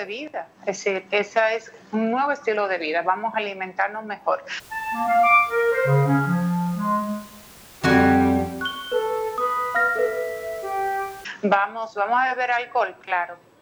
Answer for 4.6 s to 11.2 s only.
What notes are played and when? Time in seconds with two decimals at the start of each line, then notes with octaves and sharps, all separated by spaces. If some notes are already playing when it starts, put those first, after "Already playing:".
4.72 A5
4.94 A#3
5.08 F5
5.24 D6
5.50 A#4
5.72 C5
5.86 C#3
6.07 C#4
6.27 F3
6.75 G#3
7.84 F2 G3 F#4 G#5
8.61 C#6 F#6 G7
8.92 A4 B4
9.38 B4 D#6
9.75 F5 F6 A#6
9.96 A4 B4 E5
10.62 G4